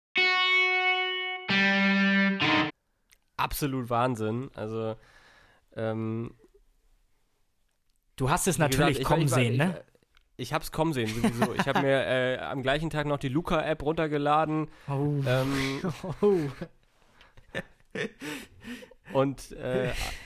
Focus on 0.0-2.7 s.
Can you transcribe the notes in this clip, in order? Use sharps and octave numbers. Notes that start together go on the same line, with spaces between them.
F#4
G3
D3 D#3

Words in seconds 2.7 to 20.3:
Absolut Wahnsinn. Also, ähm, Du hast es natürlich gesagt, kommen ich, sehen, ich, ne? Ich hab's kommen sehen, sowieso. ich habe mir äh, am gleichen Tag noch die Luca-App runtergeladen. Oh. Ähm, oh. und äh,